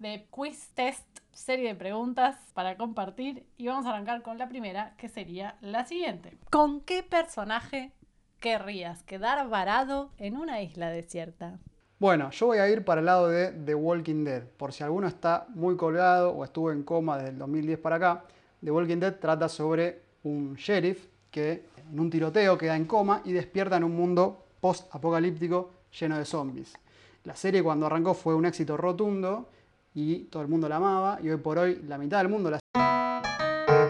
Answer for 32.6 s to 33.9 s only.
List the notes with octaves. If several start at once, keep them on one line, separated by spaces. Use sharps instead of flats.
B3 E4
D5 G#5
D#4
D3 D#3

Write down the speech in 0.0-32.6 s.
de quiz test, serie de preguntas para compartir y vamos a arrancar con la primera, que sería la siguiente. ¿Con qué personaje querrías quedar varado en una isla desierta? Bueno, yo voy a ir para el lado de The Walking Dead. Por si alguno está muy colgado o estuvo en coma desde el 2010 para acá, The Walking Dead trata sobre un sheriff que en un tiroteo queda en coma y despierta en un mundo post-apocalíptico lleno de zombies. La serie cuando arrancó fue un éxito rotundo y todo el mundo la amaba y hoy por hoy la mitad del mundo la